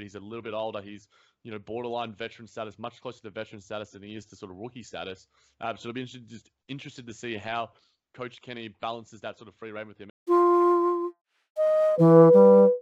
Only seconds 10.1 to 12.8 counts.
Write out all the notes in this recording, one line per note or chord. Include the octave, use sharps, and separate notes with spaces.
F4
D#5
E3 B4
G3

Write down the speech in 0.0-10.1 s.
He's a little bit older. He's you know borderline veteran status, much closer to veteran status than he is to sort of rookie status. Uh, so it'll be just interested to see how Coach Kenny balances that sort of free reign with him.